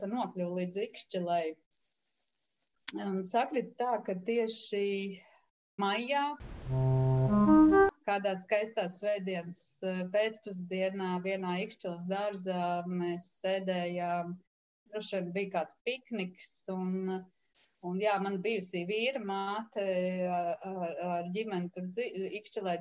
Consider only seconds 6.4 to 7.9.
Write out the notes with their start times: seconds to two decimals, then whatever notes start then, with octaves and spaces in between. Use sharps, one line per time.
6.61 C3
7.28 G#3
7.47 D#4
7.71 G4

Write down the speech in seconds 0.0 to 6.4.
nokļuvi līdz ikšķilai, Un sakrit tā, ka tieši maijā,